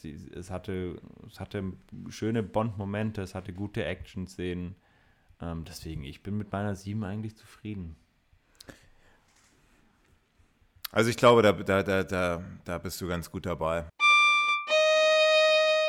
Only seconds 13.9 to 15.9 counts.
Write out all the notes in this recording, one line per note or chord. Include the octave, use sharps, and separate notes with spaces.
D6
D#5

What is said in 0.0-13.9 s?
Sie, es, hatte, es hatte schöne Bond-Momente, es hatte gute Action-Szenen. Ähm, deswegen, ich bin mit meiner 7 eigentlich zufrieden. Also ich glaube, da, da, da, da, da bist du ganz gut dabei.